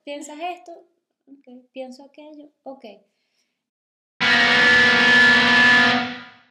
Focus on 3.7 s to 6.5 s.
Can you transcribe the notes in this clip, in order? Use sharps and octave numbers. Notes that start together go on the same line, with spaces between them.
A#3 B3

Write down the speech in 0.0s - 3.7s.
piensas esto, pienso aquello, ok.